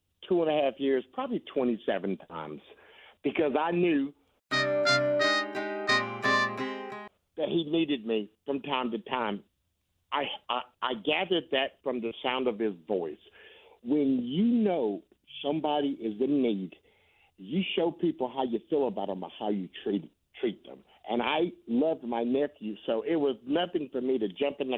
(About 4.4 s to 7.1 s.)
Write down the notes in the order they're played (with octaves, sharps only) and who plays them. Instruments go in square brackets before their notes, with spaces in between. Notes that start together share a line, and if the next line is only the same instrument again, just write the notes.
[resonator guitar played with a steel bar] C3 G3 D4 [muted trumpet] D#5
[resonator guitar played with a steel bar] C3 G3 D4 [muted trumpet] F5
[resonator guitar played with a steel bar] G#3 D#4 G4 [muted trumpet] D#5
[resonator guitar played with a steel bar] G#3 D#4 G4
[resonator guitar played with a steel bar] A#2 G#3 C4 G4 [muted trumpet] D#5
[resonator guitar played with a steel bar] A#2 G#3 C4 G4 [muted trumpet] D5
[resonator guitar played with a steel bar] G#3 C4 G4
G#3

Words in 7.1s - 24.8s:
that he needed me from time to time. I, I I gathered that from the sound of his voice. When you know somebody is in need, you show people how you feel about them or how you treat treat them. And I loved my nephew, so it was nothing for me to jump in the